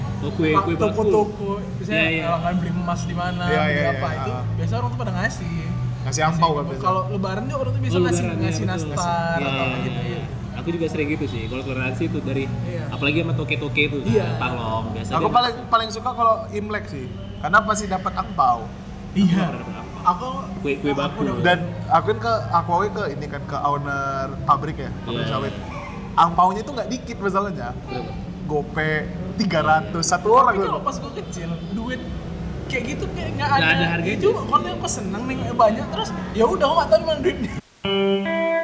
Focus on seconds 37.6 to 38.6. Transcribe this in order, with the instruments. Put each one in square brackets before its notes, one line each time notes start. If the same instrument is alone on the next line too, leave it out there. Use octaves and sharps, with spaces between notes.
[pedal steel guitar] G3
E4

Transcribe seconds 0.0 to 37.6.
Oh, kue- kue bakul. toko-toko. Biasanya Iya, iya. kalau nggak beli emas di mana, Iya, beli iya, apa iya. itu biasa orang tuh pada ngasih. Ngasih ampau kan biasa. Kalau lebaran juga orang tuh biasa Oh, ngasih lebaran, iya, ngasih nastar Iya, atau apa iya, gitu. iya. Aku juga sering gitu sih. Kalau toleransi itu dari Iya. apalagi sama toke-toke itu, Iya. parlom biasa. Aku paling paling suka kalau Imlek sih. Karena pasti dapat angpau. Iya. Aku Kue- kue aku bakul. udah- Dan aku kan ke aku ke ini kan ke owner pabrik ya, pabrik Iya. sawit. Angpaunya itu nggak dikit masalahnya. Gope 300 satu orang Tapi kalau pas gue kecil, duit kayak gitu kayak nggak ada. ada harganya. Itu kalau yang seneng nengoknya banyak terus ya udah nggak tahu mana duitnya.